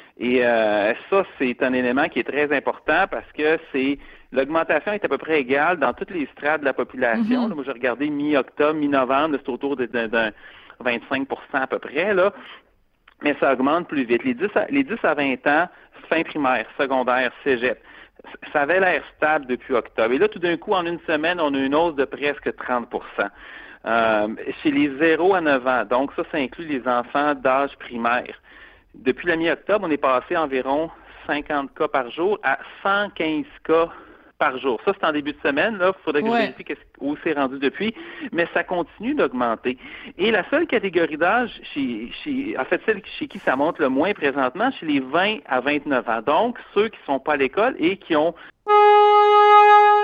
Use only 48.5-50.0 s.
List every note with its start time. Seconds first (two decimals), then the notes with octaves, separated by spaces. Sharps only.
48.69 G#4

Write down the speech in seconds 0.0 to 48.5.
Et euh, ça, c'est un élément qui est très important parce que c'est l'augmentation est à peu près égale dans toutes les strates de la population. Mm-hmm. moi, j'ai regardé mi-octobre, mi-novembre, c'est autour d'un 25% à peu près. Là. Mais ça augmente plus vite. Les 10 à, les 10 à 20 ans, fin primaire, secondaire, cégep, ça avait l'air stable depuis octobre. Et là, tout d'un coup, en une semaine, on a une hausse de presque 30 euh, Chez les 0 à 9 ans, donc ça, ça inclut les enfants d'âge primaire. Depuis la mi-octobre, on est passé environ 50 cas par jour à 115 cas par jour. Ça, c'est en début de semaine. Là, il faudrait que je vérifie où c'est rendu depuis. Mais ça continue d'augmenter. Et la seule catégorie d'âge, chez, chez, en fait, celle chez qui ça monte le moins présentement, chez les 20 à 29 ans. Donc, ceux qui sont pas à l'école et qui ont